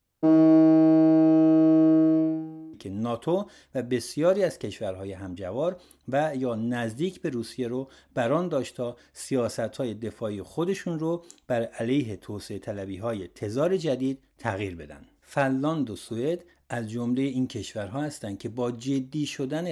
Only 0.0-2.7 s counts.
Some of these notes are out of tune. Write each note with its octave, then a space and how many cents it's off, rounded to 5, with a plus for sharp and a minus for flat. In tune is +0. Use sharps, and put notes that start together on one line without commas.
D#3 +40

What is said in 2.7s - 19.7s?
که ناتو و بسیاری از کشورهای همجوار و یا نزدیک به روسیه رو بران داشت تا سیاست های دفاعی خودشون رو بر علیه توسعه طلبی های تزار جدید تغییر بدن. فنلاند و سوئد از جمله این کشورها هستند که با جدی شدن